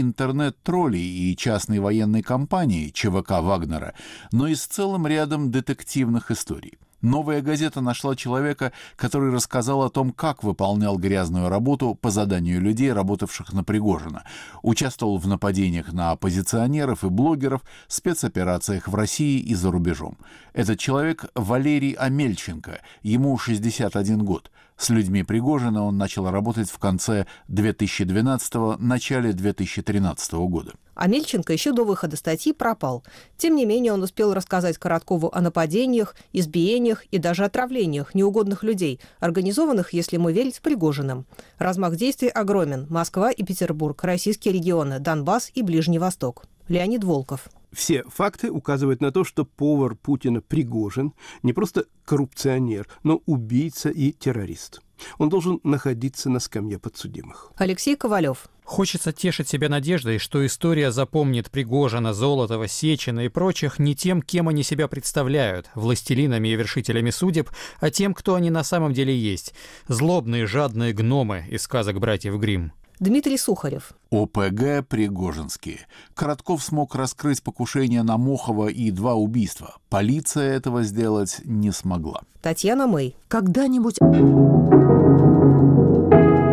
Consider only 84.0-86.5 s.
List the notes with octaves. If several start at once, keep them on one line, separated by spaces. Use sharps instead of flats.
E2 C#4 E4
C#3
C#3
E2
C#3 D#4 F#4
F#1
C#3
E2
C#3
C#3
F#1
F#1
E2 E4 G#4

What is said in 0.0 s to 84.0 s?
интернет-троллей и частной военной компанией ЧВК Вагнера, но и с целым рядом детективных историй. Новая газета нашла человека, который рассказал о том, как выполнял грязную работу по заданию людей, работавших на Пригожина. Участвовал в нападениях на оппозиционеров и блогеров, спецоперациях в России и за рубежом. Этот человек Валерий Амельченко, ему 61 год. С людьми Пригожина он начал работать в конце 2012 начале 2013 года. А Мельченко еще до выхода статьи пропал. Тем не менее, он успел рассказать Короткову о нападениях, избиениях и даже отравлениях неугодных людей, организованных, если мы верить, Пригожиным. Размах действий огромен. Москва и Петербург, российские регионы, Донбасс и Ближний Восток. Леонид Волков. Все факты указывают на то, что повар Путина Пригожин не просто коррупционер, но убийца и террорист. Он должен находиться на скамье подсудимых. Алексей Ковалев. Хочется тешить себя надеждой, что история запомнит Пригожина, Золотова, Сечина и прочих не тем, кем они себя представляют, властелинами и вершителями судеб, а тем, кто они на самом деле есть. Злобные, жадные гномы из сказок братьев Гримм. Дмитрий Сухарев. ОПГ Пригожинские. Коротков смог раскрыть покушение на Мохова и два убийства. Полиция этого сделать не смогла. Татьяна Мэй. Когда-нибудь